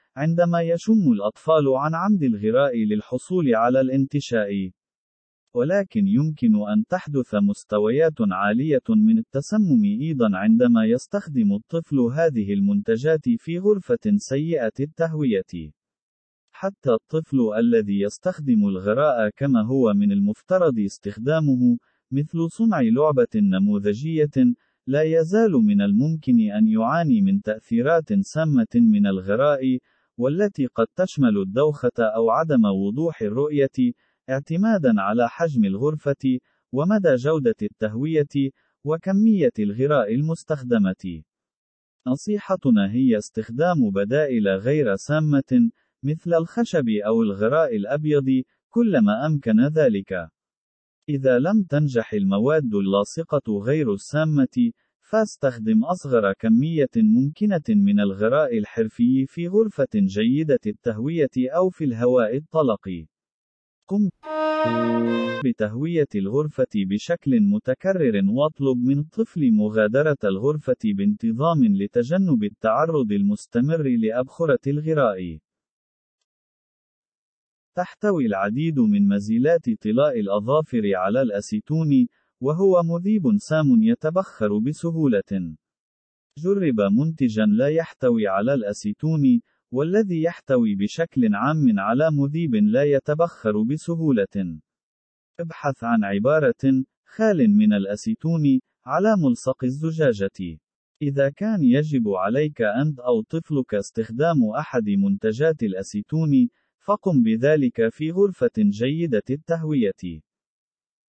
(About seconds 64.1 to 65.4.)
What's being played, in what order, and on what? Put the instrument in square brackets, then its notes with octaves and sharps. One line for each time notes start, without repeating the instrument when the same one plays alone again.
[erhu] D#4
[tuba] A#2
[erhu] C5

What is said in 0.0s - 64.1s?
عندما يشم الأطفال عن عمد الغراء للحصول على الانتشاء. ولكن يمكن أن تحدث مستويات عالية من التسمم أيضا عندما يستخدم الطفل هذه المنتجات في غرفة سيئة التهوية. حتى الطفل الذي يستخدم الغراء كما هو من المفترض استخدامه، مثل صنع لعبة نموذجية، لا يزال من الممكن أن يعاني من تأثيرات سامة من الغراء، والتي قد تشمل الدوخة أو عدم وضوح الرؤية، اعتمادا على حجم الغرفة، ومدى جودة التهوية، وكمية الغراء المستخدمة. نصيحتنا هي استخدام بدائل غير سامة، مثل الخشب أو الغراء الأبيض، كلما أمكن ذلك. إذا لم تنجح المواد اللاصقة غير السامة، فاستخدم أصغر كمية ممكنة من الغراء الحرفي في غرفة جيدة التهوية أو في الهواء الطلق. قم